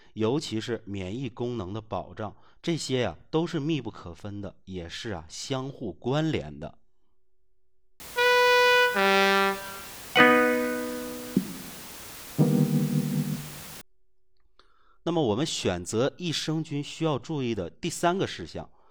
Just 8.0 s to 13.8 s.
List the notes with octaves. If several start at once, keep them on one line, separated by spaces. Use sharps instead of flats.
B4
G3
B3 D#4 B4 F#5
D3 D#3 G3 A#3 B3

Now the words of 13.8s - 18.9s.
那么我们选择益生菌需要注意的第三个事项，